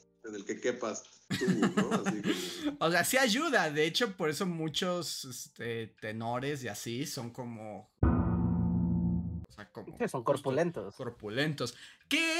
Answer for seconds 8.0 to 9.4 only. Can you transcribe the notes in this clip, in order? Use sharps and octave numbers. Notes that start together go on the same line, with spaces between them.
A#1 E2 A2 B3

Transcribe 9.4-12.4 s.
O sea, como Sí, son corpulentos. corpulentos. Que